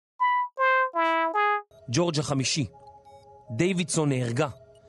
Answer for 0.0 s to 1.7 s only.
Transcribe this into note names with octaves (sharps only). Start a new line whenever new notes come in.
B5
C5
E4
G#4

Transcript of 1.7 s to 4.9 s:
ג'ורג' החמישי. דיווידסון נהרגה,